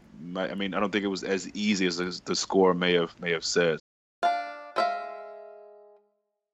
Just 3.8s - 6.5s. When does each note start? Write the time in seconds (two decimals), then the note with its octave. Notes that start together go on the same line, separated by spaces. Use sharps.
4.23 D4 F5
4.76 G#3 E5 F5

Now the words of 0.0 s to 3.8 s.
might, I mean, I don't think it was as easy as the- score may have may have said.